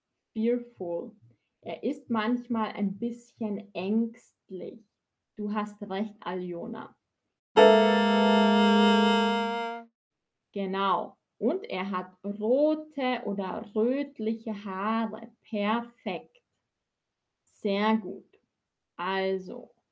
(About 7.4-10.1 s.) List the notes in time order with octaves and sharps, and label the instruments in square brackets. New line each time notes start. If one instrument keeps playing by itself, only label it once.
[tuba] G#3 [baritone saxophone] A#3 [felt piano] A4 B4 E5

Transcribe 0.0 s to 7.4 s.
Fearful. Er ist manchmal ein bisschen ängstlich. Du hast recht, Aljona.